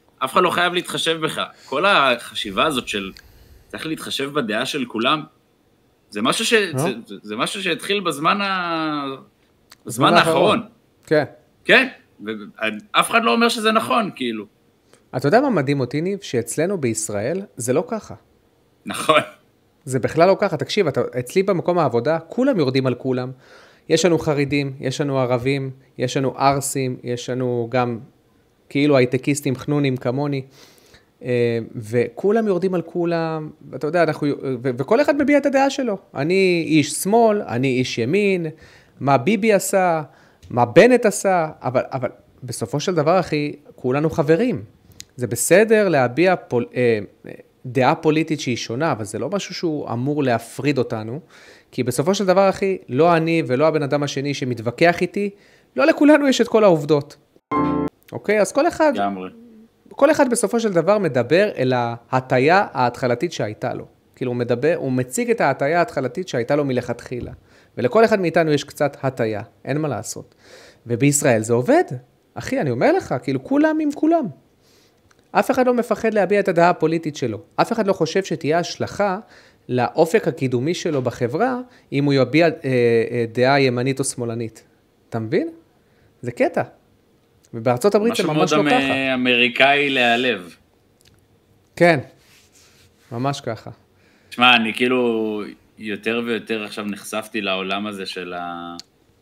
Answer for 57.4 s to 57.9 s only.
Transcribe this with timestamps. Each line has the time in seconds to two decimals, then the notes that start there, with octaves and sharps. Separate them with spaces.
57.51 F2 D3 C6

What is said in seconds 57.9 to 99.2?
אוקיי? אז כל אחד, גמרי. כל אחד בסופו של דבר מדבר אל ההטייה ההתחלתית שהייתה לו. כאילו הוא מדבר, הוא מציג את ההטייה ההתחלתית שהייתה לו מלכתחילה. ולכל אחד מאיתנו יש קצת הטייה, אין מה לעשות. ובישראל זה עובד. אחי, אני אומר לך, כאילו כולם עם כולם. אף אחד לא מפחד להביע את הדעה הפוליטית שלו. אף אחד לא חושב שתהיה השלכה לאופק הקידומי שלו בחברה, אם הוא יביע אה, אה, דעה ימנית או שמאלנית. אתה מבין? זה קטע. ובארצות הברית זה ממש לא ככה. משהו מאוד אמריקאי להיעלב. כן, ממש ככה. שמע, אני כאילו יותר ויותר עכשיו נחשפתי לעולם הזה של, ה...